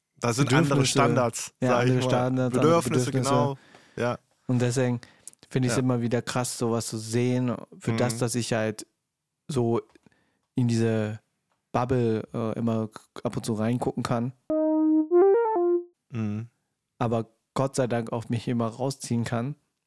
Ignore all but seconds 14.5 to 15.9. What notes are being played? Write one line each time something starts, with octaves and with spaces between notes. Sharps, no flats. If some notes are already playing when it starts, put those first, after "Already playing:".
Already playing: D#4
F4
G4
A#4
A4
F4